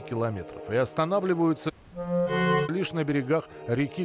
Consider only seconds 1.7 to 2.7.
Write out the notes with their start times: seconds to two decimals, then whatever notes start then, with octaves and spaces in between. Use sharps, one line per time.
1.94 F3
2.28 D3 F#4 C6